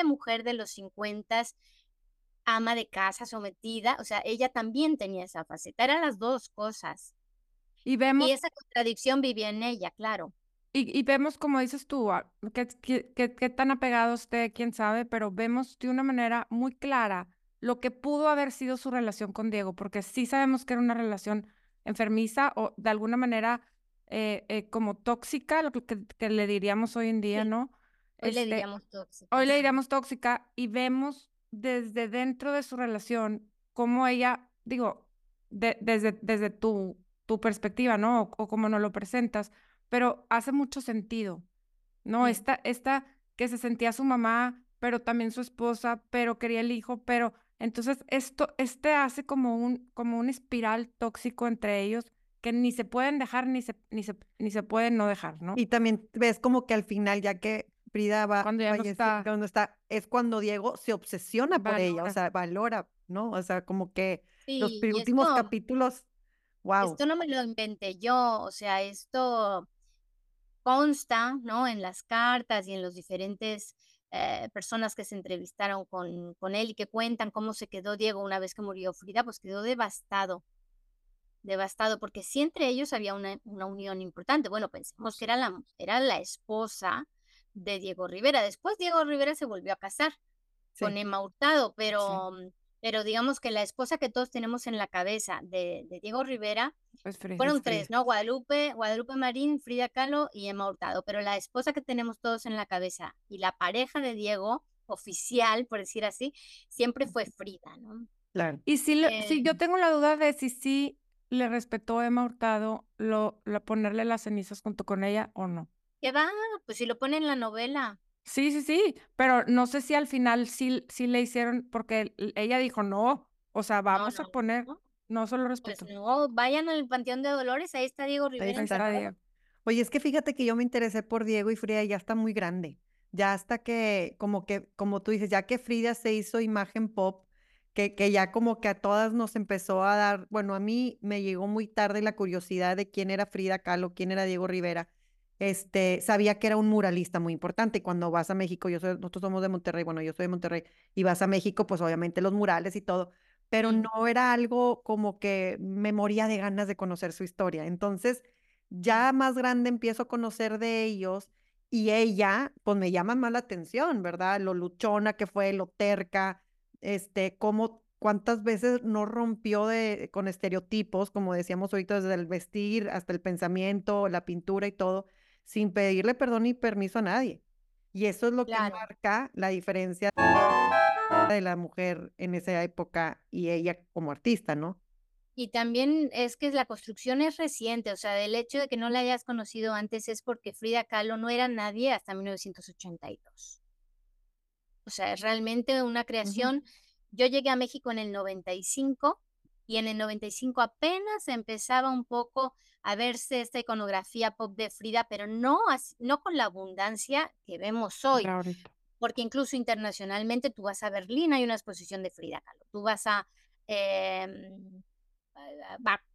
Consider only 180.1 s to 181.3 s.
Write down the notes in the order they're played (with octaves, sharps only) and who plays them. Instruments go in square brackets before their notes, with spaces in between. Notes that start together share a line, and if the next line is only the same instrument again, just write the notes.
[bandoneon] F2 A2 C#5 G#5 A5
G#3 F#4 D5 C6
F#2 B3 A5 C6
E5 G5 G#5
A4
A2 F#3 D#4 E4 A4 F5